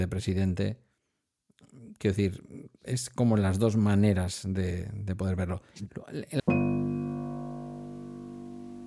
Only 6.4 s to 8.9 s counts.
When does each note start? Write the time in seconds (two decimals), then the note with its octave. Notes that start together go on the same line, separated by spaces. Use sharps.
6.48 G1 D#7